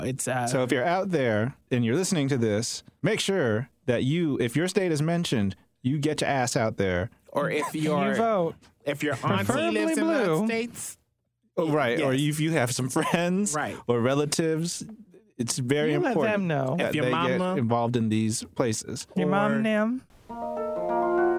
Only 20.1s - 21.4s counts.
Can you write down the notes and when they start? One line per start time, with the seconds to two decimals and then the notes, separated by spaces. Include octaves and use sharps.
20.29 A#3
20.42 D#5
20.57 A4
20.76 F3
20.89 A#3
21.02 F4
21.18 F#4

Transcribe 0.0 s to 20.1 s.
It's uh, So if you're out there and you're listening to this, make sure that you, if your state is mentioned, you get your ass out there. or if You your vote. if your auntie lives in blue. those states, Oh, right. Or if you have some friends Right. or relatives, it's very You let them know. that If your they mama- get involved in these places. Your Or- mom, Nam.